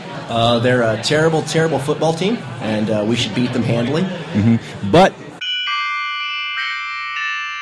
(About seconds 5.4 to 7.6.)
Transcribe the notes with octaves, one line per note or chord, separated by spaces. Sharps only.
F#6 D7 D#7 F#7 G7
D6 G6 B6 C7 D#7
D7 E7
E6 G6 A#6 B6 C#7 G7
A6 A#6 E7 F7